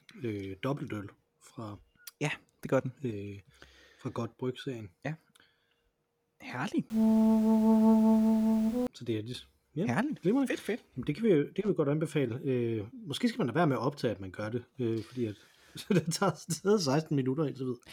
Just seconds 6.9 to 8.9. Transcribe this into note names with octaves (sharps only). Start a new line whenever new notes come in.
A3
B3